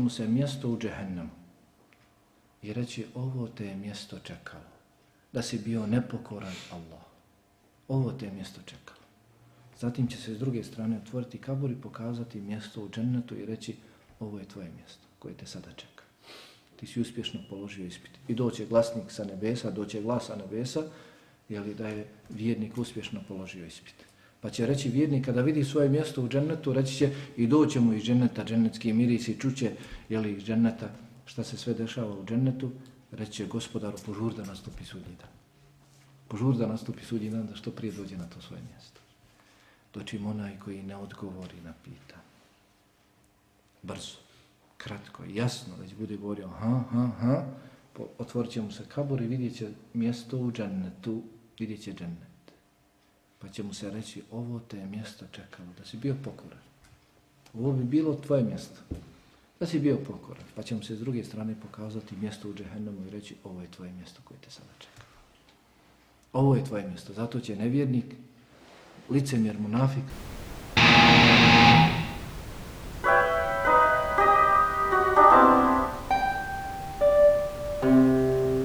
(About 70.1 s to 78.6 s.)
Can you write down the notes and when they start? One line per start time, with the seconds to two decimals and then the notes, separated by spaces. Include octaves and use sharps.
70.78 E2 A#2
73.04 B4 C#5 E5 G5
73.65 D#4 B4
74.18 G4 D#5
74.92 F#4
75.16 D4 D#4 G4
75.30 B3 C4 E4 A5
76.11 G5
77.01 D5
77.82 C3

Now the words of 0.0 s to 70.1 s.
mu se mjesto u džehennemu i reći ovo te je mjesto čekalo, da si bio nepokoran Allah. Ovo te je mjesto čekalo. Zatim će se s druge strane otvoriti kabur i pokazati mjesto u džennetu i reći ovo je tvoje mjesto koje te sada čeka. Ti si uspješno položio ispit. I doće glasnik sa nebesa, doće glas sa nebesa, jeli da je vjernik uspješno položio ispit. Pa će reći vjernik kada vidi svoje mjesto u džennetu, reći će i doće mu iz dženneta, džennetski miris i čuće jeli, iz dženneta šta se sve dešava u džennetu, reći će gospodaru požur da nastupi sudnji dan. Požur da nastupi sudnji dan da što prije dođe na to svoje mjesto. Dočim onaj koji ne odgovori na pitanje. Brzo, kratko, jasno, već bude govorio ha, ha, ha, otvorit će mu se kabor i vidjet će mjesto u džennetu, vidjet će džennet. Pa će mu se reći, ovo te je mjesto čekalo, da si bio pokoran. Ovo bi bilo tvoje mjesto, da si bio pokoran. Pa će mu se s druge strane pokazati mjesto u džehennemu i reći, ovo je tvoje mjesto koje te sada čeka. Ovo je tvoje mjesto, zato će nevjernik, licemjer munafik